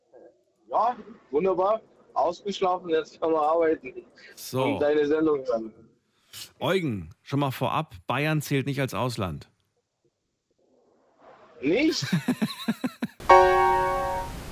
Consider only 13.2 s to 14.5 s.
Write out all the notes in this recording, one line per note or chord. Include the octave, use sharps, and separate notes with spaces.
F#4 C#5 G5 A#5 C#6